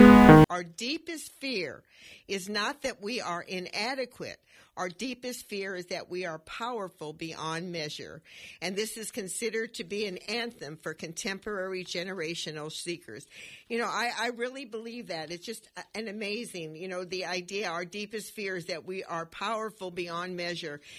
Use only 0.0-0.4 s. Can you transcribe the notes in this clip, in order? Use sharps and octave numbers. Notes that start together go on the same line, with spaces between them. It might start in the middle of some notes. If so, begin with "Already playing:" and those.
Already playing: G#3 B3
D#3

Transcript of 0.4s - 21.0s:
Our deepest fear is not that we are inadequate. Our deepest fear is that we are powerful beyond measure. And this is considered to be an anthem for contemporary generational seekers. You know, I, I really believe that. It's just an amazing, you know, the idea, our deepest fear is that we are powerful beyond measure.